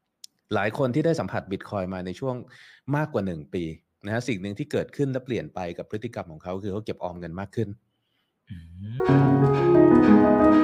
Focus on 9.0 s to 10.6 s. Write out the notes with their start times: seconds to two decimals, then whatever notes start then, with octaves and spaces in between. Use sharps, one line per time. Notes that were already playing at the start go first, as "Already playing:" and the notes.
Already playing: F#4 A#4
9.09 C#3
9.26 C#3
9.42 G#4
9.58 F3
9.74 D#4
9.91 B3
10.08 G#3
10.24 D#4
10.40 D#4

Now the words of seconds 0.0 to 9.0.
หลายคนที่ได้สัมผัสบิตคอยน์มาในช่วงมากกว่าหนึ่งปีนะฮะสิ่งหนึ่งที่เกิดขึ้นและเปลี่ยนไปกับพฤติกรรมของเขาคือเขาเก็บออมเงินมากขึ้น